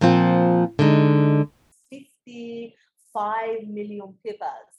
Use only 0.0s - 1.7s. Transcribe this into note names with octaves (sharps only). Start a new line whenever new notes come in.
A#2 F3 C4 F4
D3 G#3 D#4